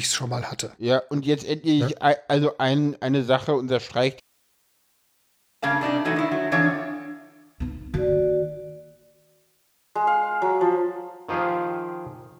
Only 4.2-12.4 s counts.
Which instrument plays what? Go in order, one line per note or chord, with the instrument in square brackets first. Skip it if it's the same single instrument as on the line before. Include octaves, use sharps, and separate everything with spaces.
[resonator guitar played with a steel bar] G2 C#3 A#3 F5 A5
C3 D4 D#4 G4
E3 F#3 A3 D#4
D#3 E4
F#3
F2 D3 E3 D4 C#5 F5
[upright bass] B3 D#4
[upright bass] D#3 A#3 [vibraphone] F#4 D5
[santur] G#3
F5
F#3
F3
[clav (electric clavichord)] D#3 F3 F4 G4 G#4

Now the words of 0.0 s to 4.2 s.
es schon mal hatte. Ja, und jetzt endlich, ei- also ein, eine Sache unterstreicht